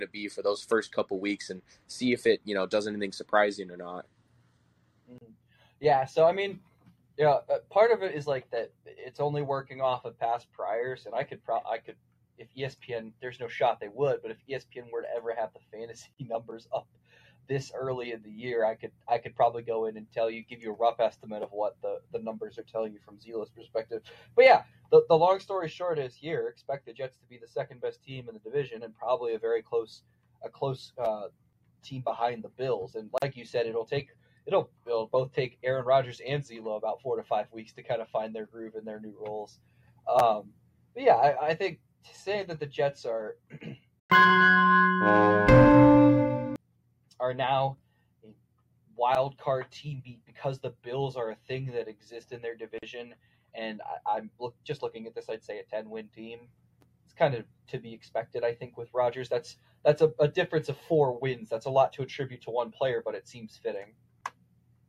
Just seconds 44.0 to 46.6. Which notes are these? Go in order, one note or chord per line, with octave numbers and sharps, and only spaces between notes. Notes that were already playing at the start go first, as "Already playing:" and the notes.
F#3 C6 F#6 G#6
G#2
B2 D4 C5